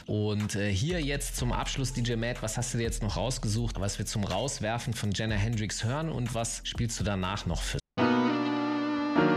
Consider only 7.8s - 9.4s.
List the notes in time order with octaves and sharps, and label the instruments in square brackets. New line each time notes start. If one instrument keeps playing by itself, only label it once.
[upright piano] B2 A#3 D#4 F#4 [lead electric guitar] B3
[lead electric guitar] D4
[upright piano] D#3 F#3 A#3